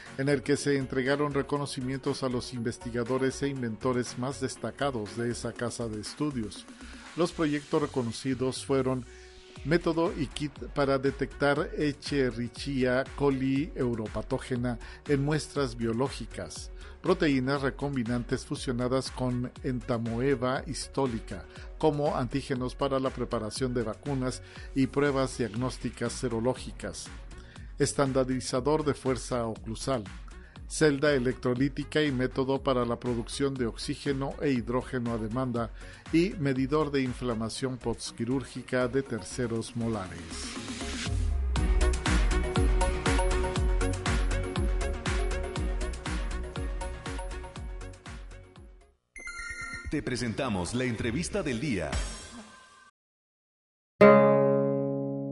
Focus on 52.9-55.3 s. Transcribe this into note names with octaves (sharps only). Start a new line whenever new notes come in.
C#3 G#3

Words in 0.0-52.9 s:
en el que se entregaron reconocimientos a los investigadores e inventores más destacados de esa casa de estudios. Los proyectos reconocidos fueron método y kit para detectar Escherichia coli europatógena en muestras biológicas, proteínas recombinantes fusionadas con entamoeba histólica como antígenos para la preparación de vacunas y pruebas diagnósticas serológicas, estandarizador de fuerza oclusal, celda electrolítica y método para la producción de oxígeno e hidrógeno a demanda y medidor de inflamación postquirúrgica de terceros molares. Te presentamos la entrevista del día.